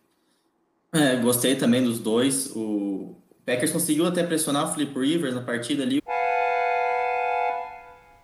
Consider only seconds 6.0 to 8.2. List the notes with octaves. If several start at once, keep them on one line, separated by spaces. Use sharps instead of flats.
B4 F5 F#5 G#5 A5